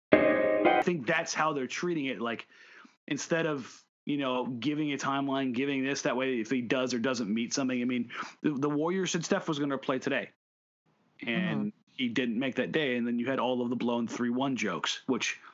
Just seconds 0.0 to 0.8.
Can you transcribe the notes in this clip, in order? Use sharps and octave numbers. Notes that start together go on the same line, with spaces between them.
D#4 G4 G#4 C5 C#5 D#5
F4 B4 D#5 F#5 G5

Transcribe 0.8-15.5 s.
think that's how they're treating it. Like instead of you know giving a timeline, giving this that way, if he does or doesn't meet something. I mean, the, the Warriors said Steph was going to play today, and uh-huh. he didn't make that day. And then you had all of the blown three one jokes, which